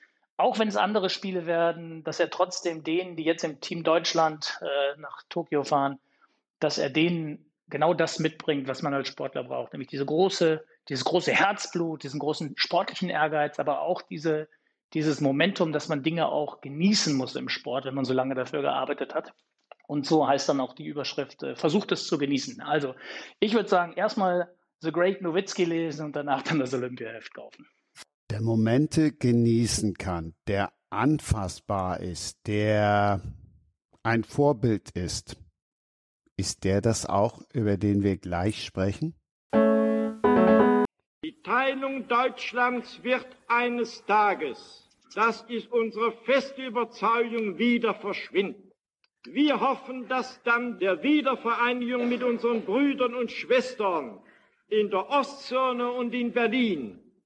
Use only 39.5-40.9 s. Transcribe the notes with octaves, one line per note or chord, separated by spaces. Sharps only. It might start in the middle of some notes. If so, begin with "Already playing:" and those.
A3 C#4
G#3 B3
F#3 A3
A3 C#4
G#3 B3